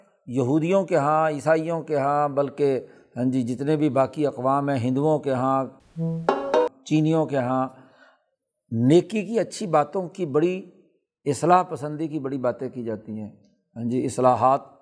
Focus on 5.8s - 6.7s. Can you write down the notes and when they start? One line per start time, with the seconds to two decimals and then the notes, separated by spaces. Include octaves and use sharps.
5.96 E3
6.29 C#4 C#5
6.54 D#4 B4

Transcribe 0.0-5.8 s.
یہودیوں کے یہاں عیسائیوں کے یہاں بلکہ ہاں جی جتنے بھی باقی اقوام ہیں، ہندوؤں کے یہاں